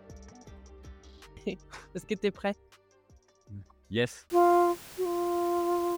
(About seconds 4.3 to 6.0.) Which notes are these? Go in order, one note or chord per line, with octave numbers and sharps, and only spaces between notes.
F4
F#4
F4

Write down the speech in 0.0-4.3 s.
Est-ce que t'es prêt? Yes.